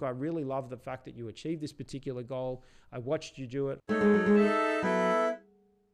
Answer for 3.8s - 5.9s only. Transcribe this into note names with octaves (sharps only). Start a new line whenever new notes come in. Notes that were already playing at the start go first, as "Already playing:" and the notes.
A3 D#4 A4 C#5
G#3
F#3
G#3
D#4 A4 E5 A5
F#3 B3 E4 A4 E5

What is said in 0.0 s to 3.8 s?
I really love the fact that you achieved this particular goal. I watched you do it.